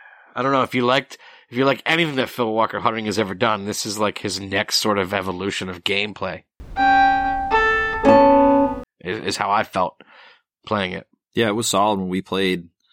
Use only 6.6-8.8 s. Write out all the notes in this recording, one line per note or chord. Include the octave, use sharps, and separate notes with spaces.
C#4 G5
A4
B3 C#4 A5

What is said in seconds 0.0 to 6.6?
I don't know if you liked, if you like anything that Phil Walker-Harding has ever done, this is like his next sort of evolution of gameplay